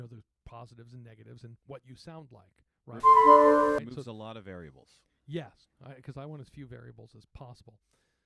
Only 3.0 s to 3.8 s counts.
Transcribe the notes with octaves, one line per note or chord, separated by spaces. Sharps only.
A4 C6
B5
D4 C6
C5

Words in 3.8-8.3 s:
Removes so a lot of variables. Yes, because I, want as few variables as possible.